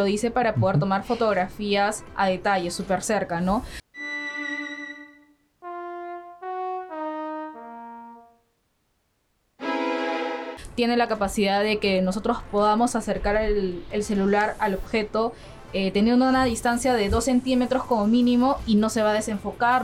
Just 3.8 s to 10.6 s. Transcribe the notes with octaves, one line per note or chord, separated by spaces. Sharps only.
D4 B6
F4
F#4
D#4
A#3
C4 C#4 E4 G#4 A#4 B4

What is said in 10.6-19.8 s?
Tiene la capacidad de que nosotros podamos acercar el, el celular al objeto eh, teniendo una distancia de 2 centímetros como mínimo y no se va a desenfocar,